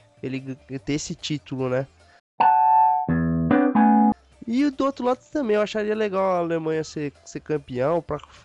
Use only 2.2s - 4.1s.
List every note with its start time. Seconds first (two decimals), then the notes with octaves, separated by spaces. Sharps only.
2.40 F#5 A5
3.09 E2
3.51 B3 C4 D4 G4 B4 C#5
3.75 A3 B3 C#4 G#5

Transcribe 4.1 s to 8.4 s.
E do outro lado também, eu acharia legal a Alemanha ser, ser campeão para